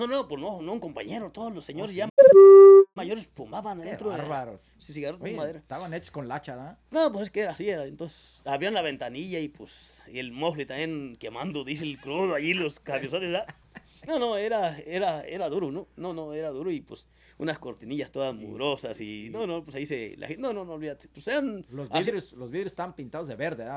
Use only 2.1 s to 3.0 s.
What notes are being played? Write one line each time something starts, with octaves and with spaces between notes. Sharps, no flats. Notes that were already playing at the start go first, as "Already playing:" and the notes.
C#5
C5
C#5
G4